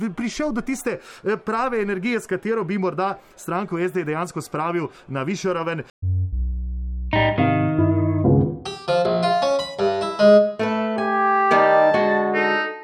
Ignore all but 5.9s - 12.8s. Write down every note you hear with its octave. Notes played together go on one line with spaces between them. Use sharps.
F#2
B1
A2 G3 D#4
G#2 C3 D#3 F5
G2 E4
G#1 C#2 B3
G4
F3
A#1
F4
C#4
B5
G2
E4
G#3
A3 A4 B4
G4 G#5
D#3 G3 D#4 A5
D3 G#3 F#4
D#4 A4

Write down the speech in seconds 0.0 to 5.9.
prišel do tiste prave energije, s katero bi morda stranko SD dejansko spravil na višjo raven.